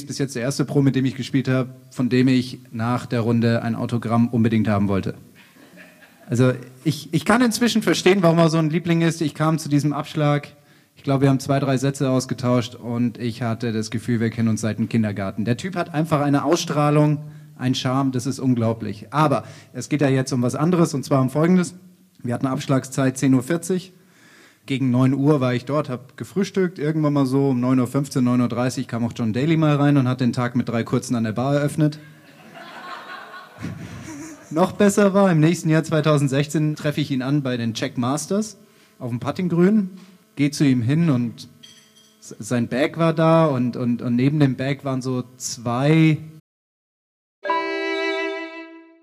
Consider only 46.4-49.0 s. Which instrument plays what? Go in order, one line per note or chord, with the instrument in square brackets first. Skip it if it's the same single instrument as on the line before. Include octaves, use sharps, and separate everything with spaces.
[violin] E4 [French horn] G4 [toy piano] D5 B5